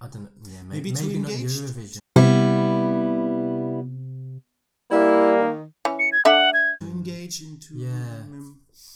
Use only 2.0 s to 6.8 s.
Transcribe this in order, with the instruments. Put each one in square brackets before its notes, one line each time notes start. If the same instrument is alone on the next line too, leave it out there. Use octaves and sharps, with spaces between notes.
[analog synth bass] C3 [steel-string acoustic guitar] G3 B3 E4
[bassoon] G3 [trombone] A#3 [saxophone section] E4
[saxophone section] D#3
[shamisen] E3 C#4
[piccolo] C#7
G#6
[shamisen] A3 D4 E5 [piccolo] F#5
[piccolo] G#6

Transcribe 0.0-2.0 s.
I don't know. Yeah, may, Maybe, maybe, to not engage Eurovision.